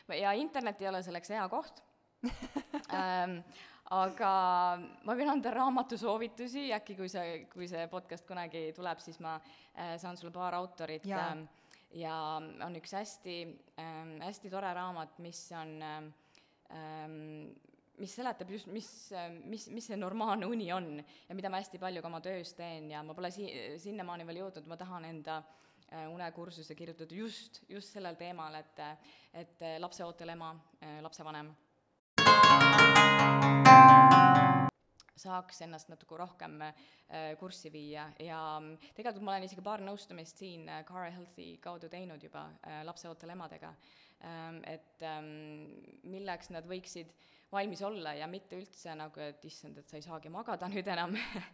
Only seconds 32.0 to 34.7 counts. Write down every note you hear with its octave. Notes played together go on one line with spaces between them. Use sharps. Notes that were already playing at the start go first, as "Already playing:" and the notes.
C#5
G#3 C5
C#5
C#3
A#4
G#3
A#4
G#3 G#4
C#3
C#3
A#2 C4
A#2
F#3
A#2